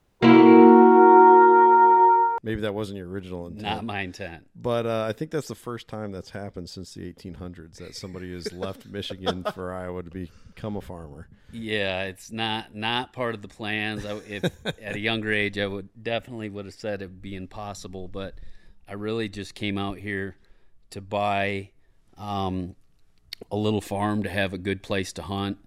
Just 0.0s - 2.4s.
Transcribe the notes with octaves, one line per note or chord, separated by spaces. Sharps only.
A#3 E4 F#4 A#4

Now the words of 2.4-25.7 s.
Maybe that wasn't your original intent. Not my intent. But uh, I think that's the first time that's happened since the 1800s that somebody has left Michigan for Iowa to become a farmer. Yeah, it's not not part of the plans. I, if at a younger age, I would definitely would have said it would be impossible. But I really just came out here to buy um, a little farm to have a good place to hunt.